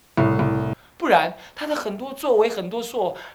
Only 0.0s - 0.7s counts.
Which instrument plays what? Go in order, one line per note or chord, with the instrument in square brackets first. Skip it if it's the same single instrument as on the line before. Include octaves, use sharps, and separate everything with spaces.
[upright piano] C2 [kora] A2
[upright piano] C2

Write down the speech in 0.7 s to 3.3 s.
不然他的很多作为，很多说